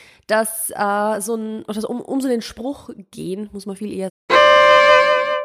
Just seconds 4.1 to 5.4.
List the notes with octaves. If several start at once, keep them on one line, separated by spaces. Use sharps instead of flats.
C5 D5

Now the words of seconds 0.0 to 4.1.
das äh, so ein, oder um, um so den Spruch gehen, muss man viel eher